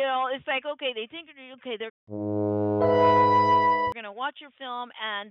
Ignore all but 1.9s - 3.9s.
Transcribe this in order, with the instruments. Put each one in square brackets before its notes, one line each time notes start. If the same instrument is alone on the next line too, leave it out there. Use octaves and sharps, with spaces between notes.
[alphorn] G#2
[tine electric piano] B4 E5 [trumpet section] B5